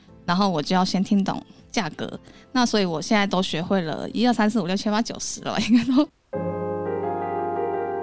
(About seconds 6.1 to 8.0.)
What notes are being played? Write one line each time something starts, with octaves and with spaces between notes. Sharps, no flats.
G2 F3 G#3 G#4 C5
G4 A#4
F4 G#4
G4
G4
G4 A#4
G4 A#4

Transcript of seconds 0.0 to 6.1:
然后我就要先听懂价格。那所以我现在都学会了一二三四五六七八九十了，应该都。